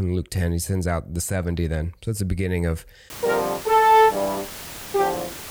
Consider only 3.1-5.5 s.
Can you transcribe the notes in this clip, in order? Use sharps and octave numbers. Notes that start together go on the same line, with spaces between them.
F2 D3 G3 A#4
A4
G2 E3 G3
E2 D3 F3 G4